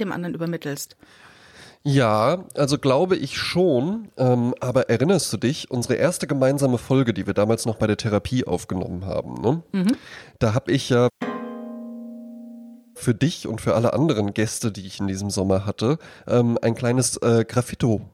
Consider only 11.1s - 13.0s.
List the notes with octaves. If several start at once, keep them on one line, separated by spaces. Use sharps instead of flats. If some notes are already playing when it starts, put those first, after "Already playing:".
A#3 C4 G#4 B4 D#5 C6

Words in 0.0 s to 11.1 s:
dem anderen übermittelst. Ja, also glaube ich schon. Ähm, aber erinnerst du dich, unsere erste gemeinsame Folge, die wir damals noch bei der Therapie aufgenommen haben, ne? Mhm. da habe ich ja